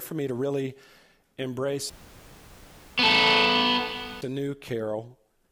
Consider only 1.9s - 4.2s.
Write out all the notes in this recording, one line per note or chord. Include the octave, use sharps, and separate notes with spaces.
B3 A4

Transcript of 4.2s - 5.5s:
a new carol